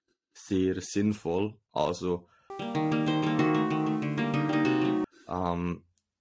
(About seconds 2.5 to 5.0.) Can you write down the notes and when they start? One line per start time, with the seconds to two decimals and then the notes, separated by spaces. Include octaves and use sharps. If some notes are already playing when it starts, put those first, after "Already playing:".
Already playing: G4
2.59 G3 A#3
2.75 D#3
2.92 G3 A#3
3.06 D#3 C5
3.22 G3 A#3 A4
3.39 D#3 F#4
3.55 A3
3.70 D#3
3.86 A3
4.02 D3
4.18 G3 A#3
4.34 D3 D#4
4.49 G3 A#3 D#4
4.65 C3 F#4
4.81 F#3 A3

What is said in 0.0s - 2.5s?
sehr sinnvoll. Also